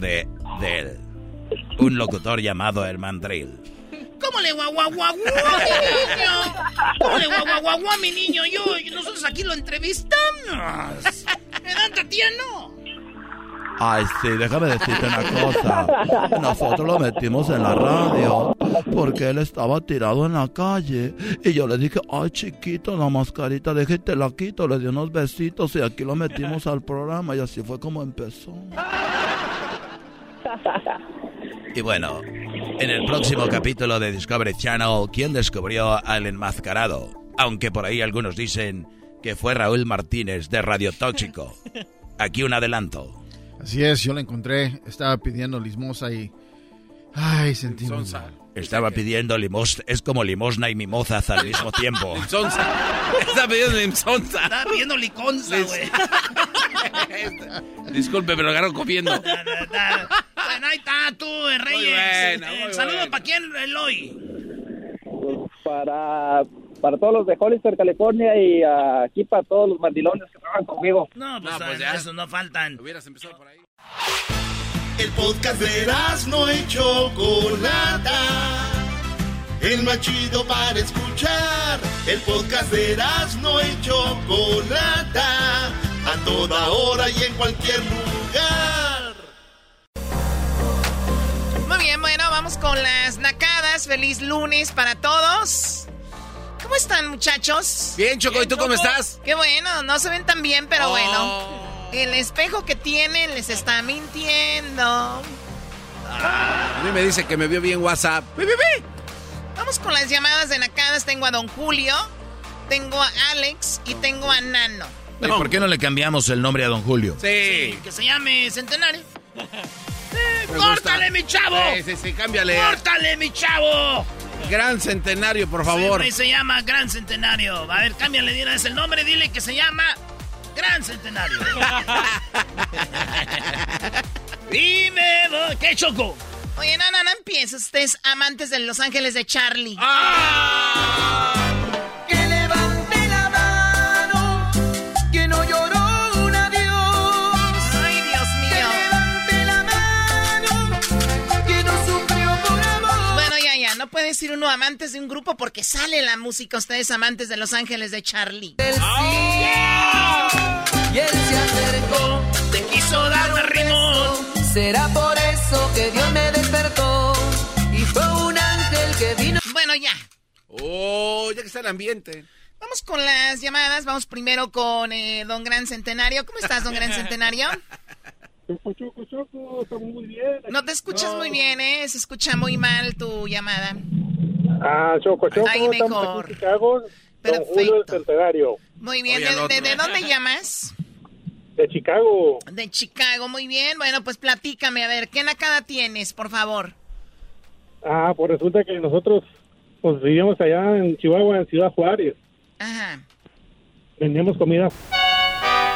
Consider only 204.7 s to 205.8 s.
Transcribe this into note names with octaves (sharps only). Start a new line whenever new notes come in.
C#5 F#5
B3 D#4 G4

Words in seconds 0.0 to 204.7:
de, de él. Un locutor llamado el Mandril. ¿Cómo le guaguaguaguá, mi niño? ¿Cómo le guaguaguaguá, mi niño? Yo, nosotros aquí lo entrevistamos. ¿Verdad, Tatiana? Ay, sí, déjame decirte una cosa. Nosotros lo metimos en la radio porque él estaba tirado en la calle. Y yo le dije, ay, chiquito, la mascarita, déjate la quito. Le di unos besitos y aquí lo metimos al programa. Y así fue como empezó. Y bueno, en el próximo capítulo de Discovery Channel, ¿quién descubrió al enmascarado? Aunque por ahí algunos dicen que fue Raúl Martínez de Radio Tóxico. Aquí un adelanto. Así es, yo la encontré. Estaba pidiendo limosna y. Ay, sentí. Estaba pidiendo limosna, es como limosna y mimosas al mismo tiempo. Está pidiendo limsonza. Estaba pidiendo liconza, güey. Disculpe, pero lo agarro comiendo. Bueno, ahí está tú, eh, Reyes. bueno, Eh, saludo para quién, Eloy. Para, para todos los de Hollister, California y aquí para todos los mandilones que trabajan conmigo. No, pues, No, pues ah, ya. esos no faltan. Hubieras empezado por ahí. El podcast de no y Chocolata. El más chido para escuchar. El podcast de no y Chocolata. A toda hora y en cualquier lugar. Bien, bueno, vamos con las nacadas. Feliz lunes para todos. ¿Cómo están, muchachos? Bien, Choco, ¿y tú cómo estás? Qué bueno, no se ven tan bien, pero Oh. bueno. El espejo que tienen les está mintiendo. A mí me dice que me vio bien WhatsApp. Vamos con las llamadas de nacadas. Tengo a Don Julio, tengo a Alex y tengo a Nano. ¿Y por qué no le cambiamos el nombre a don Julio? Sí. Que se llame Centenario. ¡Córtale, mi chavo! Sí, sí, sí, cámbiale. ¡Córtale, mi chavo! Gran centenario, por favor. Sí, güey, se llama Gran Centenario. A ver, cámbiale de una vez el nombre, dile que se llama Gran Centenario. Dime, ¿qué choco? Oye, no, no, no empieces. Ustedes amantes de Los Ángeles de Charlie. Que No puede decir uno amantes de un grupo porque sale la música. Ustedes amantes de Los Ángeles de Charlie. Del cielo, y él se acercó, Te quiso dar un ritmo. Será por eso que Dios me despertó y fue un ángel que vino. Bueno, ya. Oh, ya que está el ambiente. Vamos con las llamadas. Vamos primero con eh, Don Gran Centenario. ¿Cómo estás, Don Gran Centenario? Choco, choco, estamos muy bien. No te escuchas muy bien, ¿eh? Se escucha muy mal tu llamada. Ah, Choco, Choco, Ahí estamos mejor. Chicago. Don Julio del Centenario. Muy bien. ¿De, dónde llamas? De Chicago. De Chicago. Muy bien. Bueno, pues platícame. A ver, ¿qué nacada tienes, por favor? Ah, pues resulta que nosotros pues vivíamos allá en Chihuahua, en Ciudad Juárez. Ajá. Vendíamos comida